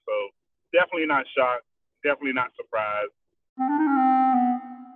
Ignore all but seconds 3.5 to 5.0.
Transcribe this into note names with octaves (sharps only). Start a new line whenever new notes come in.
C4
D4
D#4
C#4
C4
B3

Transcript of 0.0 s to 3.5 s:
So definitely not shocked. Definitely not surprised.